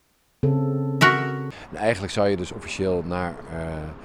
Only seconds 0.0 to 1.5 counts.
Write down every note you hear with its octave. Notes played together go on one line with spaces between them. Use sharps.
C#3 C4 A4
F#4 A#4 E5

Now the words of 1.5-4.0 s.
En eigenlijk zou je dus officieel naar uh,